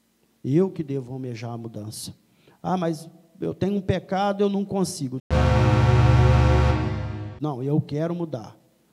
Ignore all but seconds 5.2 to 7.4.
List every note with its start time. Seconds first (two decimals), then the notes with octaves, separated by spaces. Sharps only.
5.31 D2 G#2 B2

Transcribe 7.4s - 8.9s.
Não, eu quero mudar.